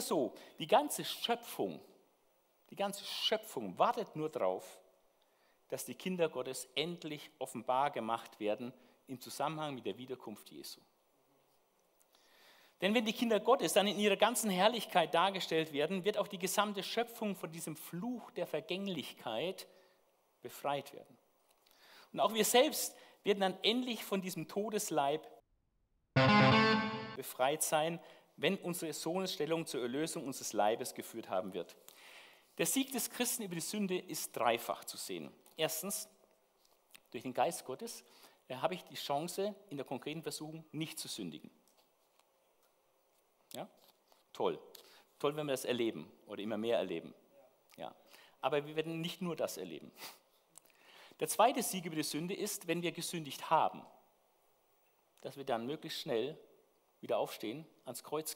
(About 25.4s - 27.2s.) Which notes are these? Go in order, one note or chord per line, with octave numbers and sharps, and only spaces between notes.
C3
G#3
C3
A3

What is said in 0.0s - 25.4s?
so, die ganze Schöpfung, die ganze Schöpfung wartet nur darauf, dass die Kinder Gottes endlich offenbar gemacht werden im Zusammenhang mit der Wiederkunft Jesu. Denn wenn die Kinder Gottes dann in ihrer ganzen Herrlichkeit dargestellt werden, wird auch die gesamte Schöpfung von diesem Fluch der Vergänglichkeit befreit werden. Und auch wir selbst werden dann endlich von diesem Todesleib